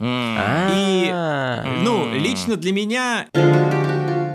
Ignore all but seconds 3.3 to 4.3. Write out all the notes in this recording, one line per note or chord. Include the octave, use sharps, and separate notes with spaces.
D3 F3 G#3 F4
F#4
G4
G4
F#4
F4